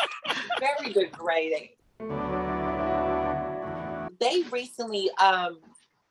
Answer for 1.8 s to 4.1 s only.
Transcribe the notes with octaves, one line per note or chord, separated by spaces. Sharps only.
A3
D2 D3 F#3 B3 D4 A4
F#3
E4
E4
E4
F#4
E4
F#4
E2 D3 A3 E4 F#4
E4
D4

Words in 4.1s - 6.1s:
They recently um